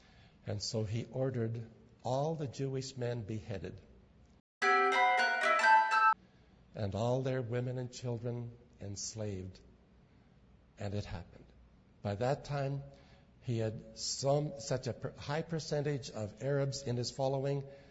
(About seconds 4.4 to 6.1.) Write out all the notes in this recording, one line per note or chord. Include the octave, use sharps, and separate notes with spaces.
C4 G4 F#5 G#5
C5 F#5 A#5 B5
A#4 F5 F#6
E4 G4 D#5
A5 B5 G6
A5 E6 G6